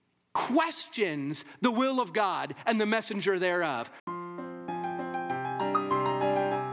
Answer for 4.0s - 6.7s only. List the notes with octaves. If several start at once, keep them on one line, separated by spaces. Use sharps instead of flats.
F3 C6
C4
F3 G#5
G5
C4
G5
C3 G5
G#5
G3 D4 A#5
D#6
C3 C6
A#5
G3 D4 G#5
G5
C3 G#5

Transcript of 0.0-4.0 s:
questions the will of God and the messenger thereof.